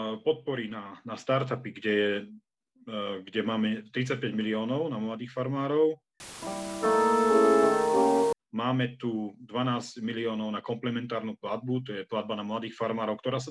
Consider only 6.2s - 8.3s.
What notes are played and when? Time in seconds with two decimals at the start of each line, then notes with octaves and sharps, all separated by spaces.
6.42 G3 E4
6.83 A3 A#3 D#4 A4
7.30 C#4 E4 G#4
7.63 D#3
7.92 A#3 C#4 G4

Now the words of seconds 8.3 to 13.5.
Máme tu 12 miliónov na komplementárnu platbu, to je platba na mladých farmárov, ktorá sa